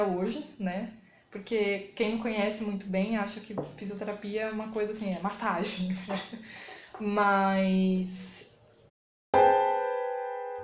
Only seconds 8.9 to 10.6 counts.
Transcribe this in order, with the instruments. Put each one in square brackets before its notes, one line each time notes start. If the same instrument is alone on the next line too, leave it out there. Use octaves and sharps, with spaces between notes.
[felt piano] G#4 B4 C5 G5 A5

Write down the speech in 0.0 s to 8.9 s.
hoje, né? Porque quem não conhece muito bem acha que fisioterapia é uma coisa assim, é massagem. Mas